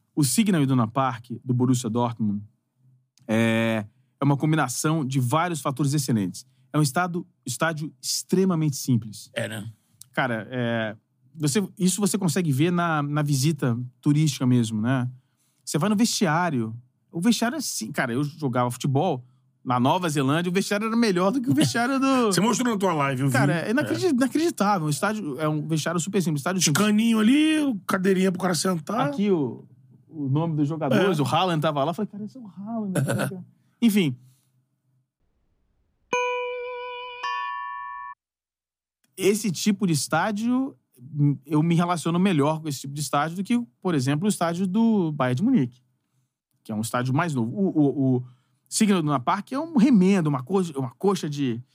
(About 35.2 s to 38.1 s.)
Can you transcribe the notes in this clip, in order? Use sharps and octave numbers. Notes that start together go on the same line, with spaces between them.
B4 D7
B5 C#6 A6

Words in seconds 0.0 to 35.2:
O Signal Iduna Park, do Borussia Dortmund, é, é uma combinação de vários fatores excelentes. É um estado, estádio extremamente simples. É, né? Cara, é, você, isso você consegue ver na, na visita turística mesmo, né? Você vai no vestiário. O vestiário é assim, cara, eu jogava futebol na Nova Zelândia, o vestiário era melhor do que o vestiário do. Você mostrou na tua live, eu vi. Cara, é inacredi- inacreditável. O estádio é um vestiário super simples. Estádio simples. Caninho ali, cadeirinha pro cara sentar. Aqui o, o nome dos jogadores, É. o Haaland tava lá. Eu falei, cara, esse é o Haaland. né? Enfim.